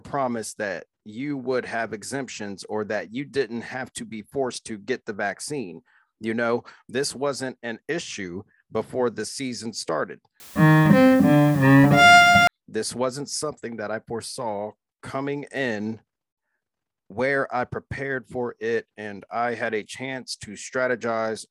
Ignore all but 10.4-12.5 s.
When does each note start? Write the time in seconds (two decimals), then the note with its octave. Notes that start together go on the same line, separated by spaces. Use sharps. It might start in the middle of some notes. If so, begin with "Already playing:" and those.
10.58 D#3
10.93 C4
11.23 D3
11.58 C#3
11.95 F5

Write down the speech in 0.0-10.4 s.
promised that you would have exemptions or that you didn't have to be forced to get the vaccine you know, this wasn't an issue before the season started.